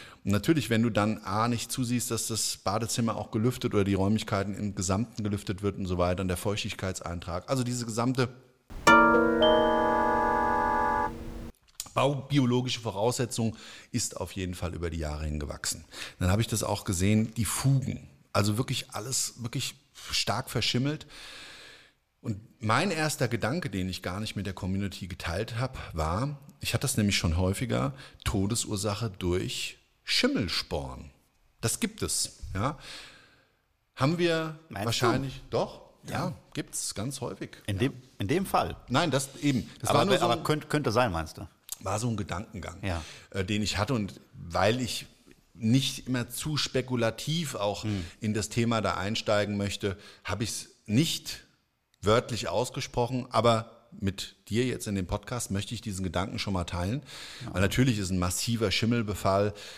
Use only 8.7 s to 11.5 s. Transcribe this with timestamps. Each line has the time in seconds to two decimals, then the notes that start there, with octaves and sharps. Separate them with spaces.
8.87 A#3 E4 C#5 D5 A#5 B5 F6
9.14 E4 A#4 B4
9.41 B3 D4 G#4 D#5 G7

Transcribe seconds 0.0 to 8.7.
Und natürlich, wenn du dann A nicht zusiehst, dass das Badezimmer auch gelüftet oder die Räumlichkeiten im Gesamten gelüftet wird und so weiter, und der Feuchtigkeitseintrag, also diese gesamte